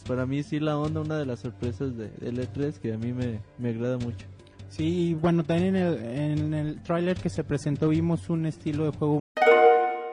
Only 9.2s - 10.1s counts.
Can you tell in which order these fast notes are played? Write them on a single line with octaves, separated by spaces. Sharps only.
D#5 F#5 A#4 F4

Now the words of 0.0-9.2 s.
para mí sí la onda, una de las sorpresas de, del E3 que a mí me, me agrada mucho. Sí, bueno, también en el, en el tráiler que se presentó vimos un estilo de juego